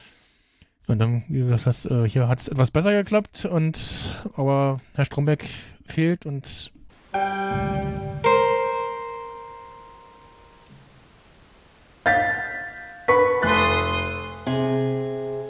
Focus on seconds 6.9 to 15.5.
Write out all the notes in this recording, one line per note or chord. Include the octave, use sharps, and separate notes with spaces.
G3 G5
D1 G1 C#2
A#4 C5
F5 G6 A6 B6
B4 B5 C#6 B6
F1 A4 C6 D#6 F#6 A6
C3 G#4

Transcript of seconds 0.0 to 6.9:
Und dann, wie gesagt, das, äh, hier hat es etwas besser geklappt und aber Herr Stromberg fehlt und